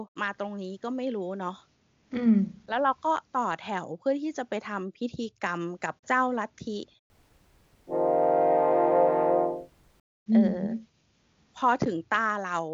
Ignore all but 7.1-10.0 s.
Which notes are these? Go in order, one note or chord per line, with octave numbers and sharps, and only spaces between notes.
C3 D#3 F3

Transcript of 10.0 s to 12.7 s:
เออพอถึงตาเรา